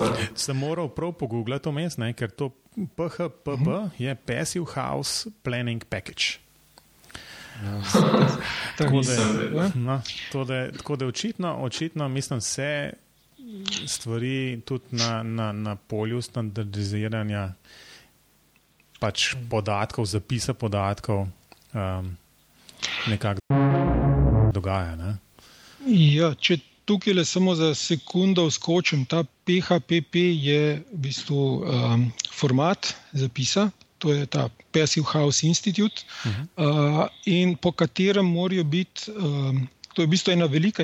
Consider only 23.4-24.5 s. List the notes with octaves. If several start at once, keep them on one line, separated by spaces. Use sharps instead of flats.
C#3
F3
A#1
C#3
B1
A2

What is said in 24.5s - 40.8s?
dogaja. Ne? Ja, če tukaj le samo za sekundo skočim. Ta PHP je v bistvu um, format zapisa, to je ta Passive House Institute, uh -huh. uh, in po katerem morajo biti. Um, To je v bistvu ena velika